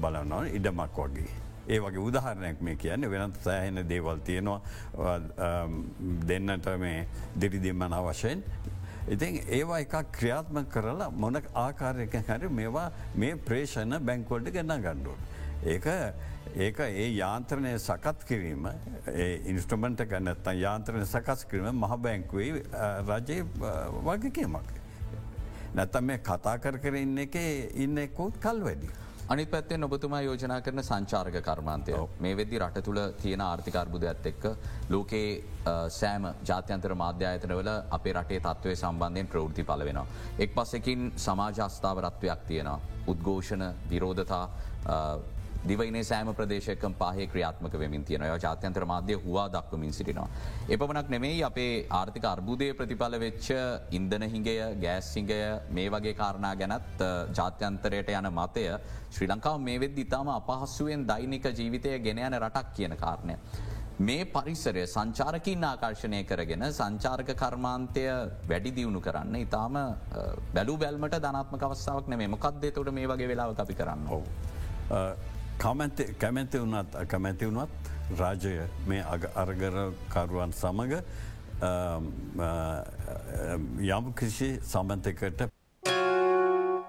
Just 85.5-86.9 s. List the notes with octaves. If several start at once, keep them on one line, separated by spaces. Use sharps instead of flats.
F#3 F4 F#4 G#5